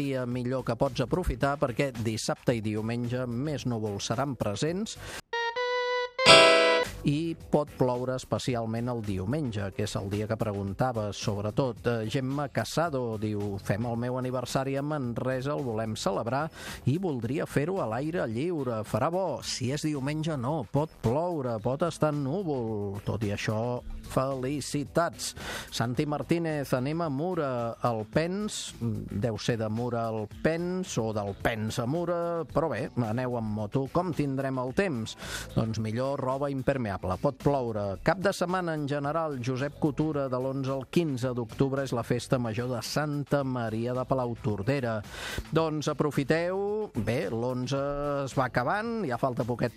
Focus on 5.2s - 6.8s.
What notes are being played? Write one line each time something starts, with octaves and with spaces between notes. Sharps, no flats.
A#4
B4
C5
G#3 C#4 E4 G4 B4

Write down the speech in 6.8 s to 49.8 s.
i pot ploure especialment el diumenge, que és el dia que preguntava, sobretot. Eh, Gemma Casado diu, fem el meu aniversari a Manresa, el volem celebrar i voldria fer-ho a l'aire lliure. Farà bo. Si és diumenge, no. Pot ploure, pot estar núvol. Tot i això, felicitats. Santi Martínez, anem a Mura. El Pens, deu ser de Mura al Pens o del Pens a Mura, però bé, aneu amb moto. Com tindrem el temps? Doncs millor roba impermeable. Pot ploure. Cap de setmana en general, Josep Coutura de l'11 al 15 d'octubre és la festa major de Santa Maria de Palautordera. Doncs aprofiteu, bé, l'11 es va acabant, ja falta poquet